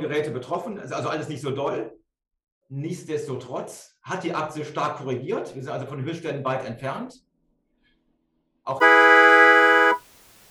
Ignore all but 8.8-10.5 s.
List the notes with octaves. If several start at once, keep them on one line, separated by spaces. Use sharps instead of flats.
E4 G#4 B4 B5